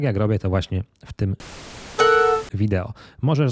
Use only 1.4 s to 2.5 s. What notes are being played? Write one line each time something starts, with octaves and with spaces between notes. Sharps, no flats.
A4 A#4 F#5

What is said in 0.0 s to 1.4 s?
jak robię to właśnie w tym